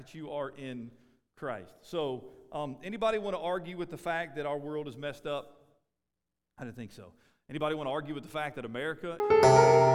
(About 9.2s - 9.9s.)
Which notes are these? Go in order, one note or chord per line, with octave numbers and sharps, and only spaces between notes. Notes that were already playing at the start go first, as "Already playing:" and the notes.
Already playing: G#4
A4
C3
A#4